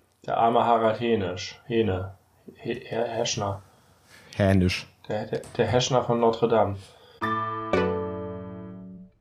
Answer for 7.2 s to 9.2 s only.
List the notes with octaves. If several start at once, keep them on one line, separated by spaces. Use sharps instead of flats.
A2 D6 A6
F#2 F#4 A4 B4 D5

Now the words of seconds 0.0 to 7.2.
der arme Harald Henisch. Hene. He Herr Heschner. Hänisch. Der, der, der Heschner von Notre Dame.